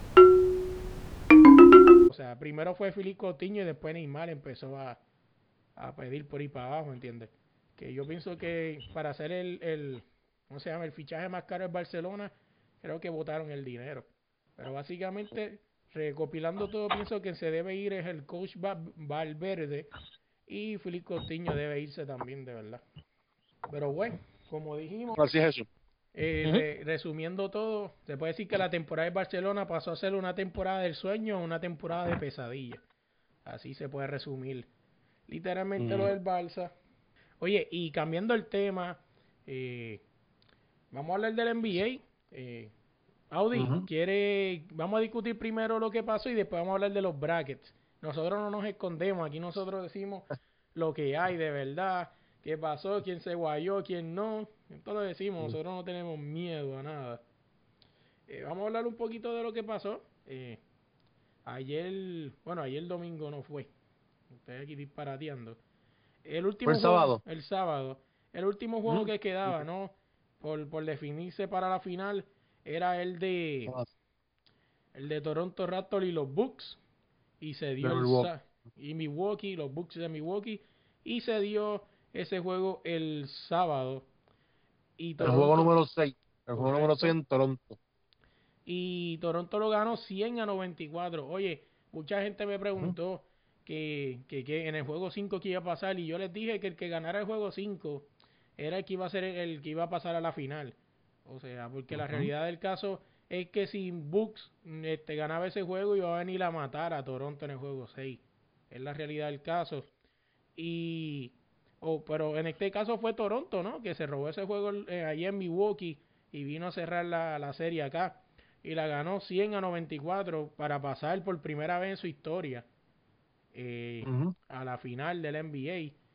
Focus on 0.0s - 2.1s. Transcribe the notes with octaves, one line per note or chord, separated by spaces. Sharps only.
F#4
D#4
C#4
F4
F#4
F4